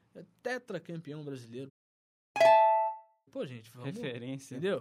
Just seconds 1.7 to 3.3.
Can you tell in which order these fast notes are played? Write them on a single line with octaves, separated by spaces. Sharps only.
G#5 E5 A5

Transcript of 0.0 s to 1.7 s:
É tetracampeão brasileiro.